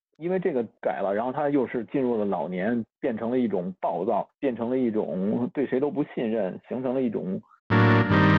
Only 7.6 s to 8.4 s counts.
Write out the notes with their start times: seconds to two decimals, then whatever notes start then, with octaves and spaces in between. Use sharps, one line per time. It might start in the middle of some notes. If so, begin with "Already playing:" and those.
7.70 A2 F#3 A#3 D4
8.10 G2 D#3 G3 C4 D#4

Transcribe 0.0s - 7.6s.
因为这个改了，然后他又是进入了老年，变成了一种暴躁，变成了一种对谁都不信任，形成了一种